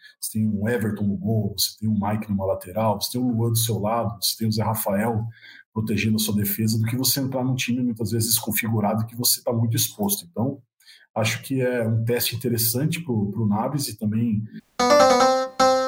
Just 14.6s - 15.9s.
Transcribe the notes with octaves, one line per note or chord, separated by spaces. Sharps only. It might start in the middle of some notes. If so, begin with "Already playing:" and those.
B3
D4
C4
B3
C4
C4